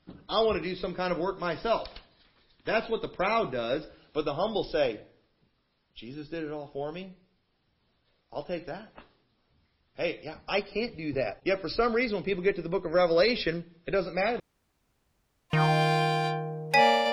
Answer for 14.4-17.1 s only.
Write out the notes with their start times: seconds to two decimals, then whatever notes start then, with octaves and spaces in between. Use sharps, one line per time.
15.53 D#3 F4 G5
16.74 A#3 C#5 D5 G#5 B6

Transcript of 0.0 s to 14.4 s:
I want to do some kind of work myself. That's what the proud does, but the humble say, Jesus did it all for me. I'll take that. Hey, yeah, I can't do that. Yet for some reason when people get to the book of Revelation, it doesn't matter